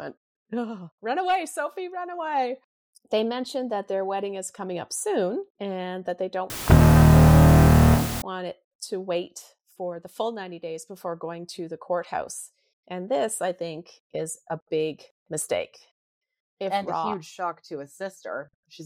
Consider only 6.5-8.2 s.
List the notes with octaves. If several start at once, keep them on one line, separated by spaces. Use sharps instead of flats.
D#1 D#2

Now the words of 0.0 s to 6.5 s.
went oh, run away sophie run away. They mentioned that their wedding is coming up soon and that they don't